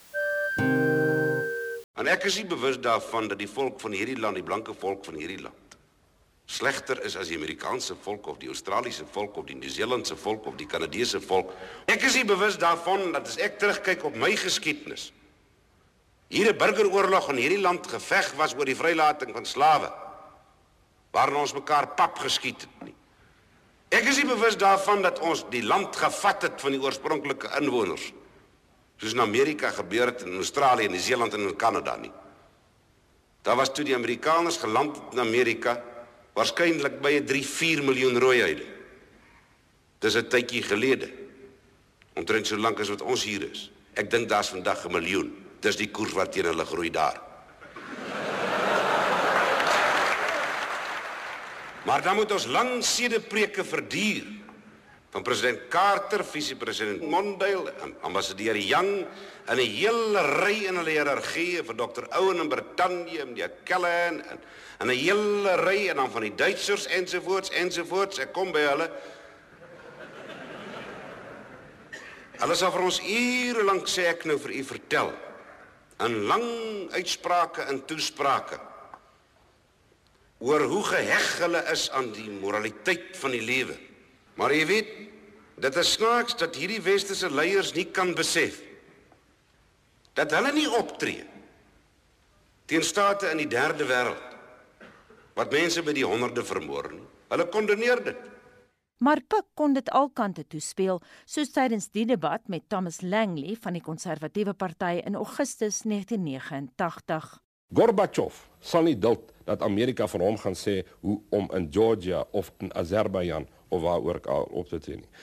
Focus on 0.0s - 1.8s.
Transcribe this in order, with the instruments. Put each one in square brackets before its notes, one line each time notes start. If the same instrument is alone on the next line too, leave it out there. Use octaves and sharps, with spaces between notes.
[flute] D5 [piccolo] G6
[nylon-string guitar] C3 [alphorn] D#3 [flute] A#4